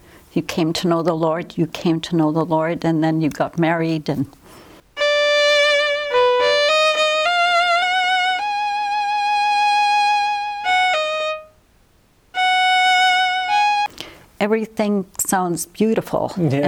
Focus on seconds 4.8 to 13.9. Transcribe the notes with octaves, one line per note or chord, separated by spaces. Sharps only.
D5
B4
D5
D#5
D#5
F5
F#5
G#5
F#5
D#5
F#5
G#5